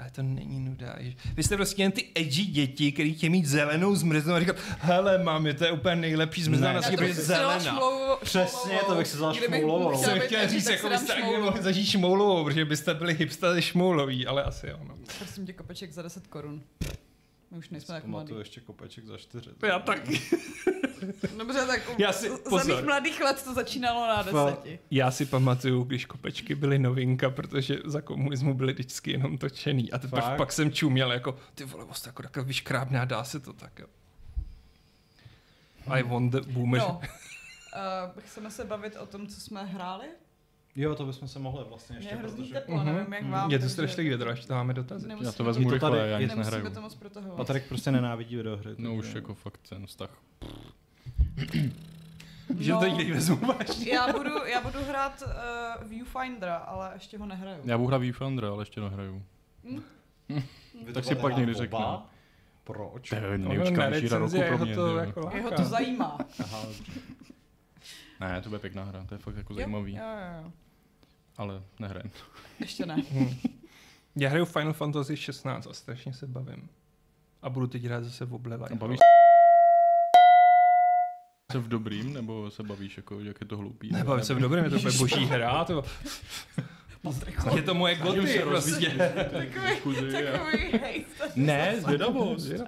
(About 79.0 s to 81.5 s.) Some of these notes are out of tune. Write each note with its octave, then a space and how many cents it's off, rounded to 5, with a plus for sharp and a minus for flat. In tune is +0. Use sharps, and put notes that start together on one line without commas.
F5 -30
F5 +40